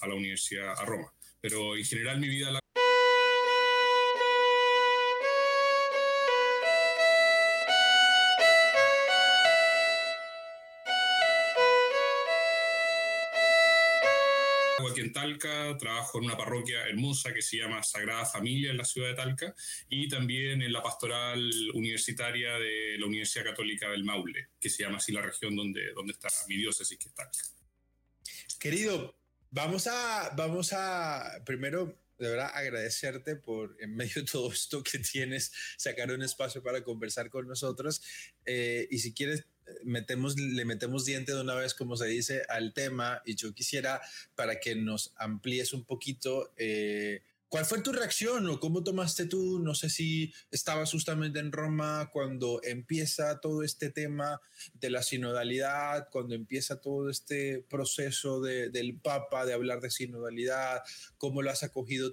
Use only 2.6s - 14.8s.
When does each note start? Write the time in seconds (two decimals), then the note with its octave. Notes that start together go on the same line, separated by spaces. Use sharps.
2.76 B4
3.46 B4
4.16 B4
5.22 C#5
5.93 C#5
6.28 B4
6.64 E5
6.98 E5
7.69 F#5
8.40 E5
8.75 C#5
9.10 F#5
9.45 E5
10.87 F#5
11.22 E5
11.57 B4
11.92 C#5
12.28 E5
13.34 E5
14.04 C#5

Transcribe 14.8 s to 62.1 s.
hago aquí en Talca, trabajo en una parroquia hermosa que se llama Sagrada Familia en la ciudad de Talca y también en la pastoral universitaria de la Universidad Católica del Maule, que se llama así la región donde, donde está mi diócesis, que es Talca. Querido, vamos a, vamos a primero de verdad agradecerte por, en medio de todo esto que tienes, sacar un espacio para conversar con nosotros. Eh, y si quieres, metemos, le metemos diente de una vez, como se dice, al tema. Y yo quisiera, para que nos amplíes un poquito, eh, ¿Cuál fue tu reacción o cómo tomaste tú? No sé si estabas justamente en Roma cuando empieza todo este tema de la sinodalidad, cuando empieza todo este proceso del Papa de hablar de sinodalidad, cómo lo has acogido